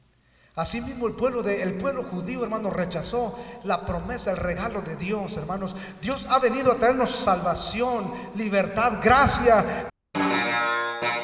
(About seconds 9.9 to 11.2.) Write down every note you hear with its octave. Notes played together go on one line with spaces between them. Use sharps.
F#2
A#2
A#2
A#2